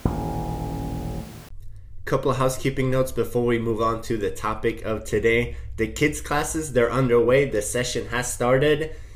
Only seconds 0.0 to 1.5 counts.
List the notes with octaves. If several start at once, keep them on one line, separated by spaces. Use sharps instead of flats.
D#1 A1